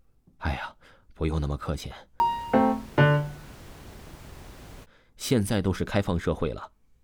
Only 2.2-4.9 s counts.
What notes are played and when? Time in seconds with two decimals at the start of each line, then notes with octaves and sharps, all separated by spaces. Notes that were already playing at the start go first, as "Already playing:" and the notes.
Already playing: A#5
2.53 A3 C4
2.98 D3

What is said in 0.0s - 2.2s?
哎呀，不用那么客气，